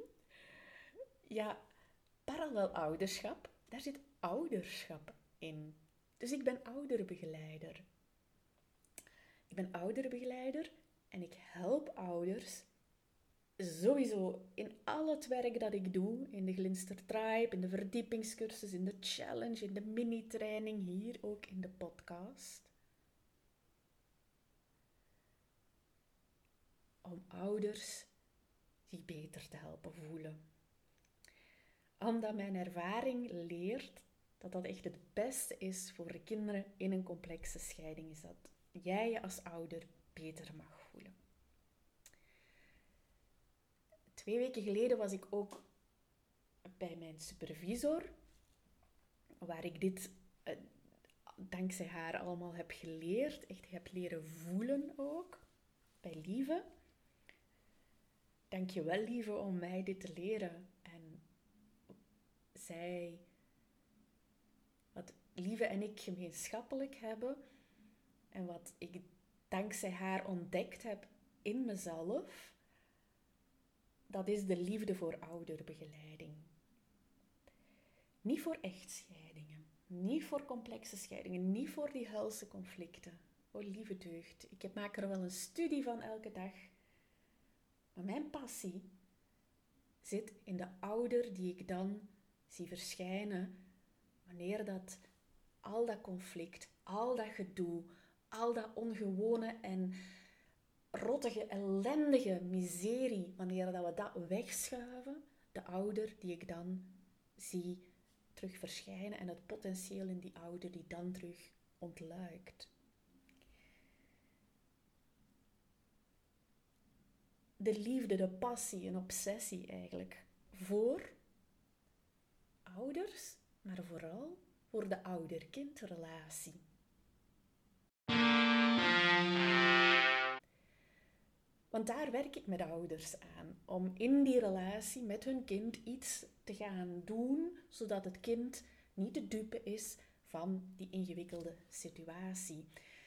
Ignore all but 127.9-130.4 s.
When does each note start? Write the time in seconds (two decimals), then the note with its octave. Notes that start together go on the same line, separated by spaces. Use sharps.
128.09 D3 A#3
128.78 F3 F4 A5
129.36 C3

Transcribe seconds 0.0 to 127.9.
ja, parallel ouderschap, daar zit ouderschap in. Dus ik ben ouderbegeleider. Ik ben ouderbegeleider en ik help ouders sowieso in al het werk dat ik doe, in de Glinster Tribe, in de verdiepingscursus, in de challenge, in de mini-training, hier ook in de podcast. Om ouders zich beter te helpen voelen. Omdat mijn ervaring leert dat dat echt het beste is voor de kinderen in een complexe scheiding, is dat jij je als ouder beter mag voelen. Twee weken geleden was ik ook bij mijn supervisor, waar ik dit eh, dankzij haar allemaal heb geleerd, echt heb leren voelen ook, bij Lieve. Dank je wel, Lieve, om mij dit te leren. En zij Lieve en ik gemeenschappelijk hebben en wat ik dankzij haar ontdekt heb in mezelf, dat is de liefde voor ouderbegeleiding. Niet voor echtscheidingen, niet voor complexe scheidingen, niet voor die helse conflicten. Oh lieve deugd, ik maak er wel een studie van elke dag. Maar mijn passie zit in de ouder die ik dan zie verschijnen wanneer dat al dat conflict, al dat gedoe, al dat ongewone en rottige, ellendige miserie, wanneer dat we dat wegschuiven, de ouder die ik dan zie terug verschijnen en het potentieel in die ouder die dan terug ontluikt. De liefde, de passie, een obsessie eigenlijk voor ouders, maar vooral voor de ouder-kindrelatie.